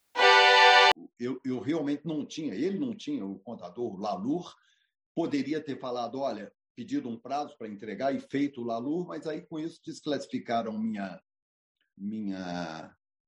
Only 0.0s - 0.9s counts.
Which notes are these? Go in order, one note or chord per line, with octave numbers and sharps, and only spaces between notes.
G4 B4 D5 F#5 A5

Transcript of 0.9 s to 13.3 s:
eu, eu realmente não tinha, ele não tinha o contador Lalur. Poderia ter falado, olha, pedido um prazo para entregar e feito o Lalur, mas aí com isso desclassificaram minha minha